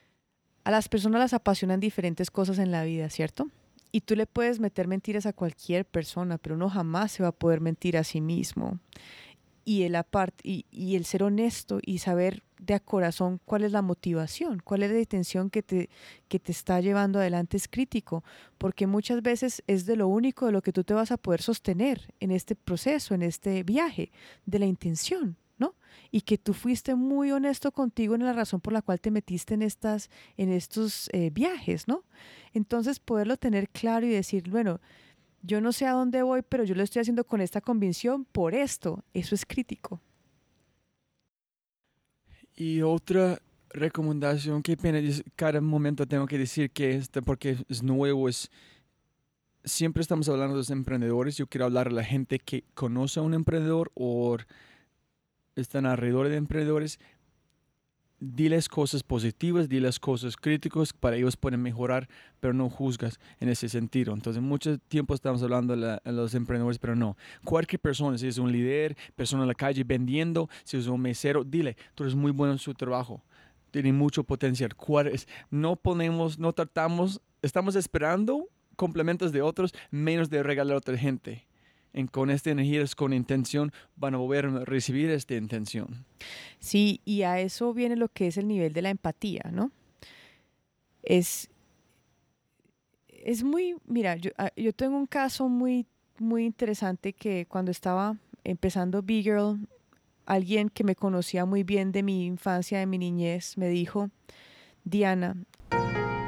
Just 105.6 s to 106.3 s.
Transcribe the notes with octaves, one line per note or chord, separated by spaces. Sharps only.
C2 A#2 F3 C4 A#4
G#4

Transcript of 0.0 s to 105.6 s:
a las personas las apasionan diferentes cosas en la vida, ¿cierto? Y tú le puedes meter mentiras a cualquier persona, pero uno jamás se va a poder mentir a sí mismo. Y el, y, y el ser honesto y saber de corazón cuál es la motivación, cuál es la intención que te, que te está llevando adelante es crítico, porque muchas veces es de lo único de lo que tú te vas a poder sostener en este proceso, en este viaje, de la intención. Y que tú fuiste muy honesto contigo en la razón por la cual te metiste en, estas, en estos eh, viajes, ¿no? Entonces poderlo tener claro y decir, bueno, yo no sé a dónde voy, pero yo lo estoy haciendo con esta convicción por esto, eso es crítico. Y otra recomendación, qué pena, cada momento tengo que decir que este, porque es nuevo, es siempre estamos hablando de los emprendedores, yo quiero hablar a la gente que conoce a un emprendedor o están alrededor de emprendedores, diles cosas positivas, diles cosas críticas para ellos pueden mejorar, pero no juzgas en ese sentido. Entonces, mucho tiempo estamos hablando de, los emprendedores, pero no. Cualquier persona, si es un líder, persona en la calle vendiendo, si es un mesero, dile, tú eres muy bueno en su trabajo, tiene mucho potencial. No ponemos, no tratamos, estamos esperando complementos de otros, menos de regalar a otra gente con esta energía, con intención, van a volver a recibir esta intención. Sí, y a eso viene lo que es el nivel de la empatía, ¿no? Es, es muy, mira, yo, ah, yo tengo un caso muy, muy interesante que cuando estaba empezando Big Girl, alguien que me conocía muy bien de mi infancia, de mi niñez, me dijo, Diana,